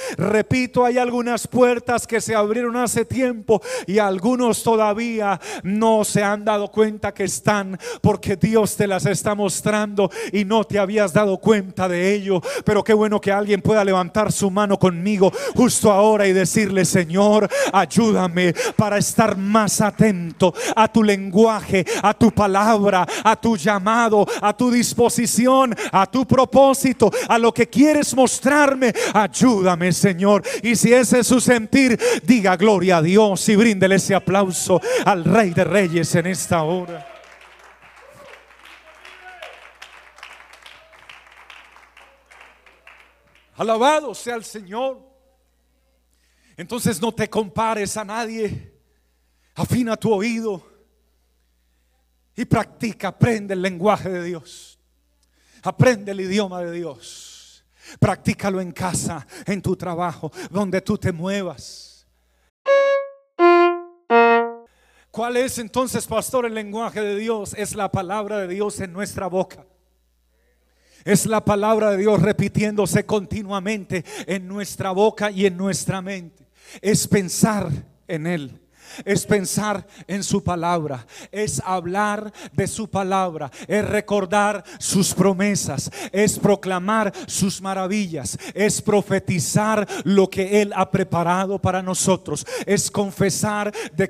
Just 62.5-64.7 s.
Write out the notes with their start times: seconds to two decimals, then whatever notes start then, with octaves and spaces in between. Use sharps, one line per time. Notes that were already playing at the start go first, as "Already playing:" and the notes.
62.67 C#5
63.39 F4
64.11 A#3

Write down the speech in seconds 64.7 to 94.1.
¿Cuál es entonces, pastor, el lenguaje de Dios? Es la palabra de Dios en nuestra boca. Es la palabra de Dios repitiéndose continuamente en nuestra boca y en nuestra mente. Es pensar en Él es pensar en su palabra, es hablar de su palabra, es recordar sus promesas, es proclamar sus maravillas, es profetizar lo que Él ha preparado para nosotros, es confesar de